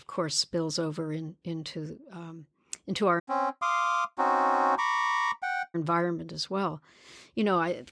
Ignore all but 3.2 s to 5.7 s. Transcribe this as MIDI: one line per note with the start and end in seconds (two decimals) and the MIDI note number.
3.29 3.49 60
3.29 3.49 61
3.62 4.04 77
3.62 4.04 84
3.62 4.04 86
3.62 4.04 87
4.18 4.75 60
4.18 4.75 61
4.18 4.75 63
4.18 4.75 66
4.78 5.31 82
4.78 5.31 83
4.78 5.31 85
4.78 5.31 86
5.43 5.62 78
5.43 5.62 79